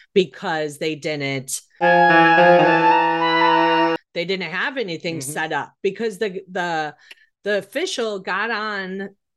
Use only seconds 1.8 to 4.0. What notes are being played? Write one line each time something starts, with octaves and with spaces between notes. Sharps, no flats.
F3 G#5
E3
F3
D#3
E3 A5
A#5
B5
A5
A#5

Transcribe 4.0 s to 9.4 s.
they didn't have anything Mhm. set up because the the the official got on